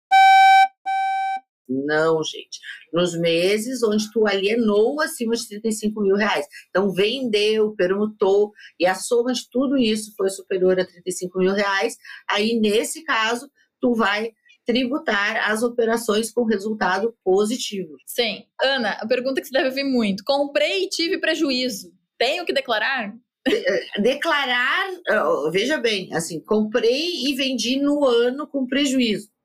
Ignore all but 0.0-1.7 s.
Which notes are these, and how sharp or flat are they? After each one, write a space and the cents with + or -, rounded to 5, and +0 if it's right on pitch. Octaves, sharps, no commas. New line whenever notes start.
G5 -25
G5 -25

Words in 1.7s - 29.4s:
Não, gente. Nos meses onde tu alienou acima de 35 mil reais. Então, vendeu, permutou, e a soma de tudo isso foi superior a 35 mil reais. Aí, nesse caso, tu vai tributar as operações com resultado positivo. Sim. Ana, a pergunta que você deve ouvir muito. Comprei e tive prejuízo. Tenho que declarar? declarar, veja bem, assim, comprei e vendi no ano com prejuízo,